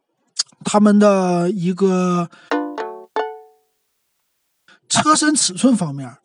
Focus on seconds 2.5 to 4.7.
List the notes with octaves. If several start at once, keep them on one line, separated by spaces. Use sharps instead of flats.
D4 F4 B4
F#3 A3
A4 F#5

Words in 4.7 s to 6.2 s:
车身尺寸方面